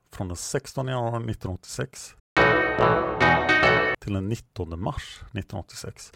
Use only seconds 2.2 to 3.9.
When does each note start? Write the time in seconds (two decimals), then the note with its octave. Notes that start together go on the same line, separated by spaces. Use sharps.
2.37 B1 A2 E3 D#4 F#4
2.79 B1 A2 E3
3.21 E2 B2 D#4 F#4
3.49 D#4 F#4
3.63 B1 A2 E3 F#4 A4